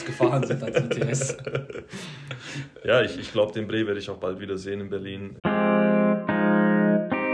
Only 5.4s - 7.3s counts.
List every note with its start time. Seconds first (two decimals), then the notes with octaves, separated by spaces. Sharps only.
5.45 F3 G#3 C4 G4
6.29 F3 G#3 D#4
7.12 C4 D#4 G4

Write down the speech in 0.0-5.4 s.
gefahren sind als ITS. ja, ich, ich glaube, den Bre werde ich auch bald wieder sehen in Berlin.